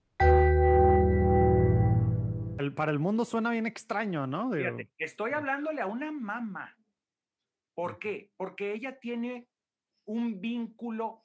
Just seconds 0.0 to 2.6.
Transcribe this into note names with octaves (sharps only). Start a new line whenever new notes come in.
D#2 F#4 B4 G5 B6
A#1 G2 E3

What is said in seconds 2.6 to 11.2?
el, para el, mundo suena bien extraño, ¿no? estoy hablándole a una mamá. ¿Por qué? Porque ella tiene un vínculo